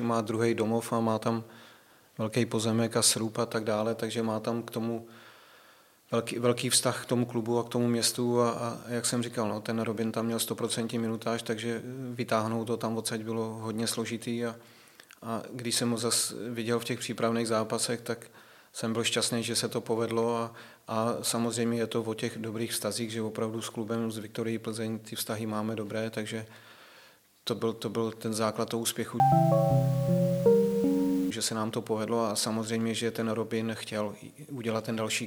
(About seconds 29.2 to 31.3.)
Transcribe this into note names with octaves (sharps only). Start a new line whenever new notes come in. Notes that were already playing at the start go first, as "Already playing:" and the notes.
Already playing: C#3 G5
E3 E5
C#5
C3
F3
G3 A#4
C#4